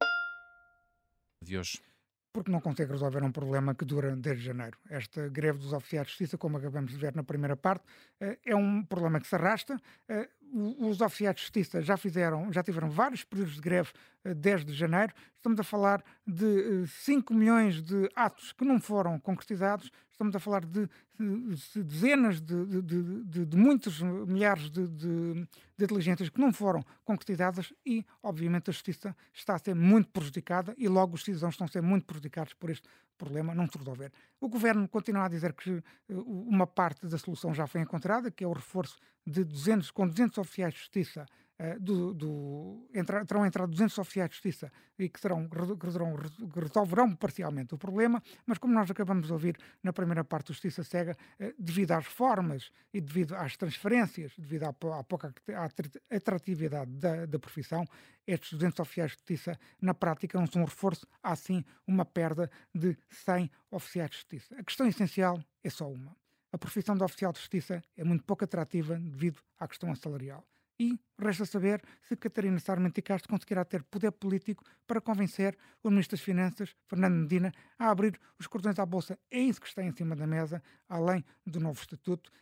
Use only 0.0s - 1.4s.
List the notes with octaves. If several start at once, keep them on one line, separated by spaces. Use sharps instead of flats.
F5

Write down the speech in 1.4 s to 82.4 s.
de hoje? Porque não consegue resolver um problema que dura desde janeiro. Esta greve dos oficiais de justiça, como acabamos de ver na primeira parte, eh, é um problema que se arrasta. Eh, os oficiais de justiça já fizeram, já tiveram vários períodos de greve eh, desde janeiro. Estamos a falar de 5 milhões de atos que não foram concretizados. Estamos a falar de, de dezenas de, de, de, de, muitos milhares de, de, diligências que não foram concretizadas e, obviamente, a justiça está a ser muito prejudicada e logo os cidadãos estão a ser muito prejudicados por este problema não se resolver. O governo continua a dizer que uh, uma parte da solução já foi encontrada, que é o reforço de 200, com 200 oficiais de justiça uh, do, do, entra, terão entrado 200 oficiais de justiça e que, serão, que, resolverão parcialmente o problema, mas como nós acabamos de ouvir na primeira parte do Justiça Cega, uh, devido às reformas e devido às transferências, devido à, à pouca atratividade da, da profissão, estes 200 oficiais de justiça, na prática, não são um reforço, há sim uma perda de 100 oficiais de justiça. A questão essencial é só uma. A profissão de oficial de justiça é muito pouco atrativa devido à questão salarial. E resta saber se Catarina Sarmento Castro conseguirá ter poder político para convencer o Ministro das Finanças, Fernando Medina, a abrir os cordões à Bolsa. É isso que está em cima da mesa, além do novo Estatuto.